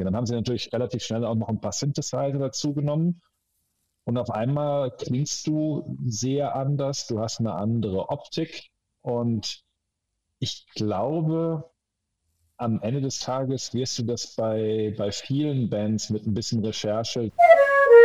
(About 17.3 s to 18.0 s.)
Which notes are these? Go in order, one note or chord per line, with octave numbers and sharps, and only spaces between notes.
F5
E5
C#5
A#4